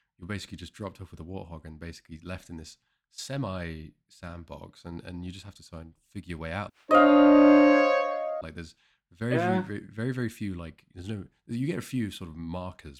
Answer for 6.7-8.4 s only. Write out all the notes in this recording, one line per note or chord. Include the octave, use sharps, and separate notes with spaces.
D4 C5 C#5 D#5 F5